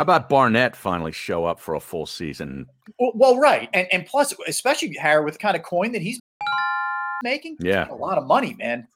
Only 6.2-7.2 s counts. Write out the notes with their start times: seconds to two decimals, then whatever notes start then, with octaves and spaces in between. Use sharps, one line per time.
6.41 G#5
6.47 F6
6.52 C6
6.58 A6